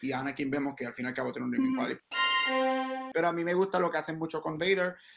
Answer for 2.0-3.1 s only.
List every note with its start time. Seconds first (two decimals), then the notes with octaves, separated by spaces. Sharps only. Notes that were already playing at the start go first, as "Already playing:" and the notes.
2.13 C6 F6 A#6 C7
2.47 C4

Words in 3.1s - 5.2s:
Pero a mí me gusta lo que hacen mucho con Vader.